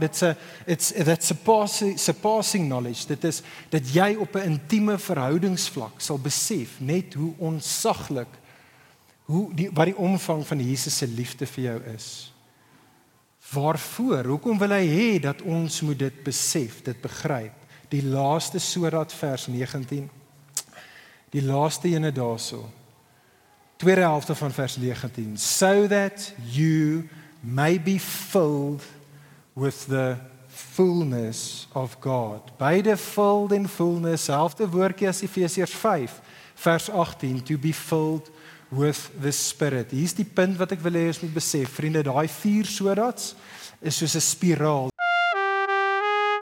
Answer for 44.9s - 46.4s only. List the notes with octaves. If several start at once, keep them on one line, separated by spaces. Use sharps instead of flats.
F5
G4
G4
G#4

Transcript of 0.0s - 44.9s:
Dit's 'n it's that's surpassing surpassing knowledge. Dit is dat jy op 'n intieme verhoudingsvlak sal besef net hoe onsaglik hoe die wat die omvang van Jesus se liefde vir jou is. Waarvoor? Hoekom wil hy hê dat ons moet dit besef, dit begryp? Die laaste sodat vers 19 die laaste ene daarso. Tweede helfte van vers 19 so that you may be filled with the fullness of God. Beide filled in fullness, selfde woordjie as Efesiërs 5 vers 18 to be filled with the spirit. Hier's die punt wat ek wil hê ons moet besef. Vriende, daai vier sodats is soos 'n spiraal.